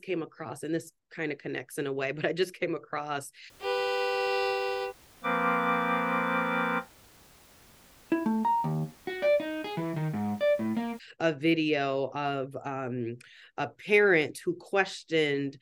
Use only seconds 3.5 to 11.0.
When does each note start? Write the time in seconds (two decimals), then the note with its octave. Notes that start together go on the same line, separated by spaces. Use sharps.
3.61 G4 B4
5.23 F3 A#3 C4 B4 D6
8.12 E4
8.26 A3
8.45 A#5
8.64 D#2
9.07 F#4
9.22 D5
9.40 D#4
9.64 G#4
9.77 E3
9.96 D#3
10.13 G#2
10.41 D5
10.59 A2
10.77 A#3